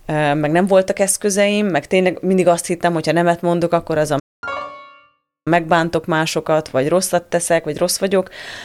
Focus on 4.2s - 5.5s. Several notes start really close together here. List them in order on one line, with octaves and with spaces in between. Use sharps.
F6 C#5 D6 D5 C#6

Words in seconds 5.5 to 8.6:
megbántok másokat, vagy rosszat teszek, vagy rossz vagyok.